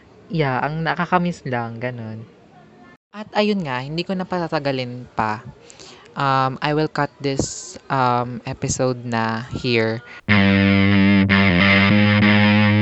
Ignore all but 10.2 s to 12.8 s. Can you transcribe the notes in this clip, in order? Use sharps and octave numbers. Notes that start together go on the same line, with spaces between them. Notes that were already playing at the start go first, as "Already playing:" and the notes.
G#2
G2
G2
F2
G2
G#2
G#2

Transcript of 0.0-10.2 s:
yeah, ang nakakamiss lang ganun. At ayun nga, hindi ko na patatagalin pa. Um, I will cut this um, episode na here.